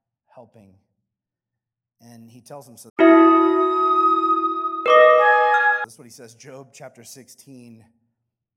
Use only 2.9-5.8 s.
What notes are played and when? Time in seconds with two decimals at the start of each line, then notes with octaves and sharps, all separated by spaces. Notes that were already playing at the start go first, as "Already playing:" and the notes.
2.99 E4 F#4 E5 D#6
4.86 B4 D#5 D6 D#6
5.19 G#5
5.54 F6